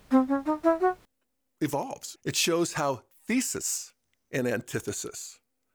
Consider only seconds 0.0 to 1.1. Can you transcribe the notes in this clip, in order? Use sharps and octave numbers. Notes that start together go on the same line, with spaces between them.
C4
C#4
D#4
E4
F#4